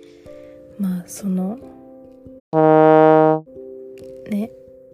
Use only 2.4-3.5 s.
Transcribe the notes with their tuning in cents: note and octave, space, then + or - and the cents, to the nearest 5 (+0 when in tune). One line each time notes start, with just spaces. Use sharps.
D#3 +10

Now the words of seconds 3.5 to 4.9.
ね